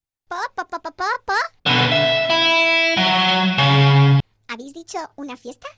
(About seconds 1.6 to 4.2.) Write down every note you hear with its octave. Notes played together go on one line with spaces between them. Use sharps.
B2 D3
E5
E4
F#3
C#3